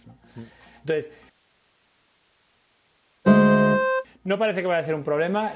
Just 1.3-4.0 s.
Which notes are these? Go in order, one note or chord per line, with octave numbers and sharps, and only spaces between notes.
D2 G#3 C5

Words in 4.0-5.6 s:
no parece que vaya a ser un problema.